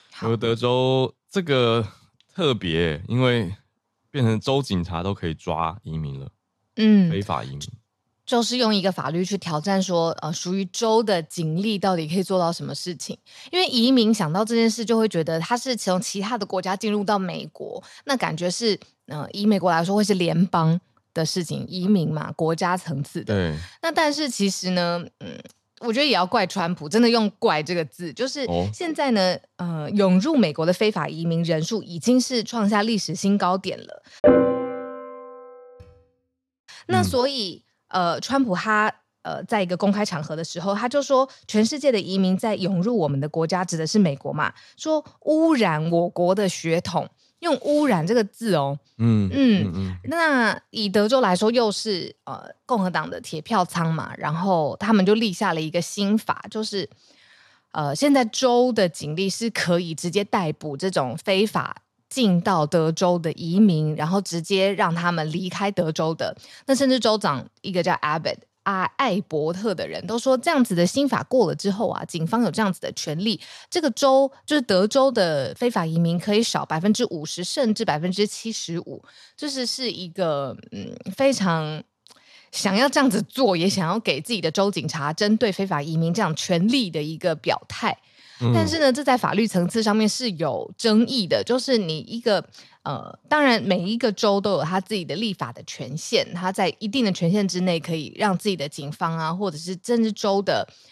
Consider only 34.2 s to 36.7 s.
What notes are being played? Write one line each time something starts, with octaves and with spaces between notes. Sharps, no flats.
C4 B4 D5